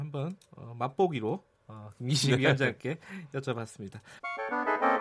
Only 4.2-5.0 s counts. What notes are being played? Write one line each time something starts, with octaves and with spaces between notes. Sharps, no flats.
F5 C#6
A4 C#5 G5
B3 D4
D#4 G#4 A4 B4 E5
A#3 C4 C#4 A4 D#5 G5